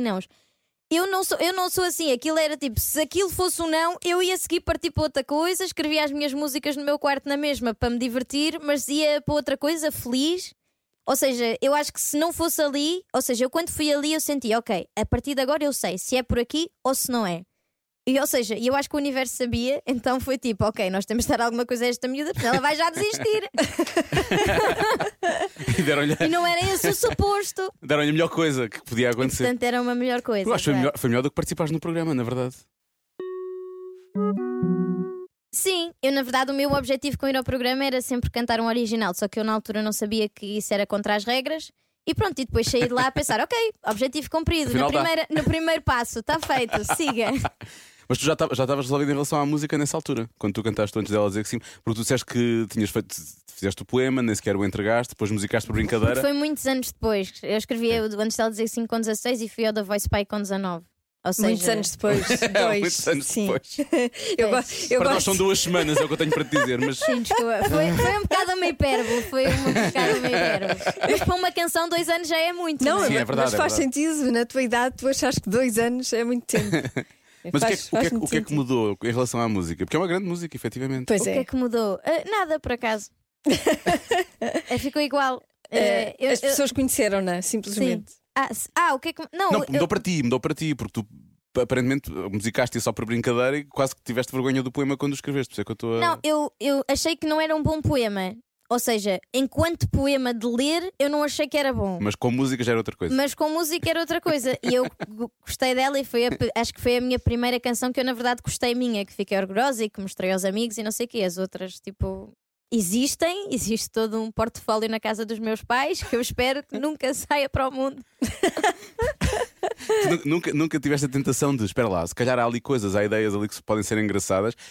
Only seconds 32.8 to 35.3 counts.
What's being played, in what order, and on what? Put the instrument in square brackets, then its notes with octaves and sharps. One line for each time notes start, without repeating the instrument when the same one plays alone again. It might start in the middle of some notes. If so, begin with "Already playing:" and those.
[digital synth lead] F#4
[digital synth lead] G3 [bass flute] G#4
[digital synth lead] B3 [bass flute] F#4
[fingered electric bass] F3 F#3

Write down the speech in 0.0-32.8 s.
nãos. Eu não, sou, eu não sou assim, aquilo era tipo, se aquilo fosse um não, eu ia seguir partir para outra coisa, escrevia as minhas músicas no meu quarto na mesma para me divertir, mas ia para outra coisa feliz. Ou seja, eu acho que se não fosse ali, ou seja, eu quando fui ali eu senti, ok, a partir de agora eu sei se é por aqui ou se não é. E, ou seja, eu acho que o universo sabia, então foi tipo, ok, nós temos de dar alguma coisa a esta miúda, porque ela vai já desistir. E deram-lhe e não era esse o suposto. deram a melhor coisa que podia E, acontecer. portanto, era uma melhor coisa. Eu acho que foi claro. melhor, foi melhor do que participares no programa, na verdade.